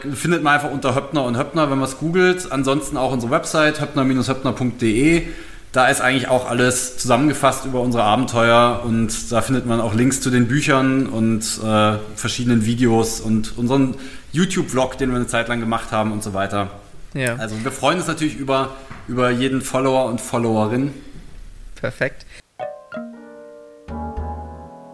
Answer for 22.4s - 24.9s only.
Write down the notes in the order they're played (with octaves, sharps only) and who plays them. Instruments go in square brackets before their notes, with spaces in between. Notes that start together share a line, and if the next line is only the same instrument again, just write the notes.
[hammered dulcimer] C5 [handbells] D5 D#5 F#5
[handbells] A#3 D#5 F6
[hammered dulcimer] D4 A#4
[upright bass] D#2 [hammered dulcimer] G3 A3 C#4
[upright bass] D#2 [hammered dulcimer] B2 E3 G#3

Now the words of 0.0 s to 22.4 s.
findet man einfach unter Höppner und Höppner, wenn man es googelt. Ansonsten auch unsere Website höppner-höppner.de. Da ist eigentlich auch alles zusammengefasst über unsere Abenteuer und da findet man auch Links zu den Büchern und äh, verschiedenen Videos und unseren YouTube-Vlog, den wir eine Zeit lang gemacht haben und so weiter. Ja. Also wir freuen uns natürlich über, über jeden Follower und Followerin. Perfekt.